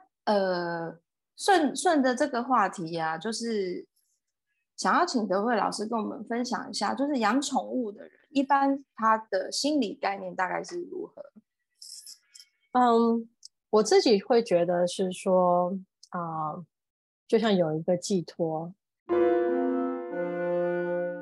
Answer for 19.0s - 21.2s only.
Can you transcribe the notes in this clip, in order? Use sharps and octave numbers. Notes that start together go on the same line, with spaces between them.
A#3 E4 F4 B4
A#3 C4
F3 D4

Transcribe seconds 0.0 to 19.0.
呃，顺顺着这个话题呀、啊，就是想要请德惠老师跟我们分享一下，就是养宠物的人一般他的心理概念大概是如何？嗯，我自己会觉得是说啊、呃，就像有一个寄托，